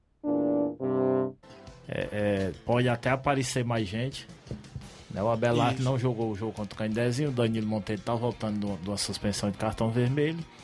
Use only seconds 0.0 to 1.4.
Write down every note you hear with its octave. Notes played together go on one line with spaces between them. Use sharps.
E2 A#2 D4
G2 C3